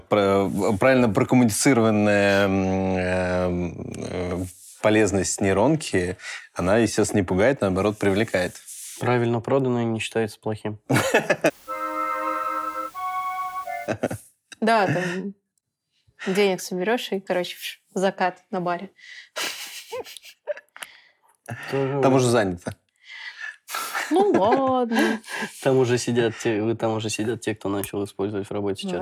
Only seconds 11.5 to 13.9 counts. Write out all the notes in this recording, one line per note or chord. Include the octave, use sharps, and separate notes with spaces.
D#4 C5 E6
F#5 C#6
D5 F5 F#5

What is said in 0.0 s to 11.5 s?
Э, Правильно прокоммуницированная э, э, полезность нейронки, она, естественно, не пугает, наоборот, привлекает. Правильно проданное не считается плохим.